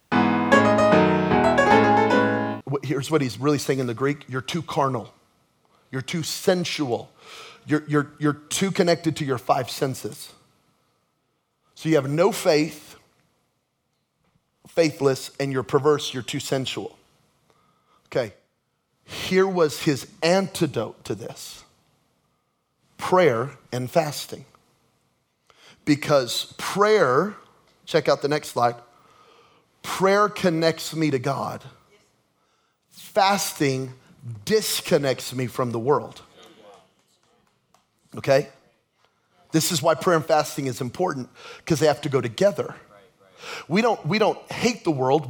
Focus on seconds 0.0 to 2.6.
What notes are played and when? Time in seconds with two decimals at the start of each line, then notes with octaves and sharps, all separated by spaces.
0.12 G#2 E3 B3
0.52 A2 G#3 C#4 C#5
0.65 D#5
0.78 D#5
0.91 F#2 D#3 F#3 A3
1.31 E2 B2 G#3
1.44 E5
1.58 C#5
1.66 G#4
1.70 A2 G#3 C#4 A4
1.84 G#4
1.97 A4
2.10 A2 G#3 C#4 B4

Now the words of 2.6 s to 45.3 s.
Here's what he's really saying in the Greek you're too carnal, you're too sensual, you're, you're, you're too connected to your five senses. So you have no faith, faithless, and you're perverse, you're too sensual. Okay. Here was his antidote to this prayer and fasting. Because prayer, check out the next slide, prayer connects me to God, fasting disconnects me from the world. Okay? This is why prayer and fasting is important because they have to go together. We don't, we don't hate the world.